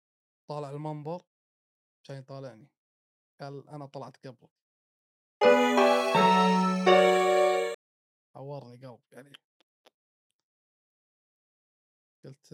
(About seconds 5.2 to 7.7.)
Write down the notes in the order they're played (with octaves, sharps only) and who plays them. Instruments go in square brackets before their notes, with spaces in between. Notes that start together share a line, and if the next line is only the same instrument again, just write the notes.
[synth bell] B3 B4 D5 [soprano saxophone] G#4
[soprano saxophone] G4 [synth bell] E5 G#5 C#6
[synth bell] F#3 A4 E6 [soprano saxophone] A#5
[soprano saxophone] F#4 [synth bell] A#4 C#5 D5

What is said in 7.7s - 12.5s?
عورني قلب يعني قلت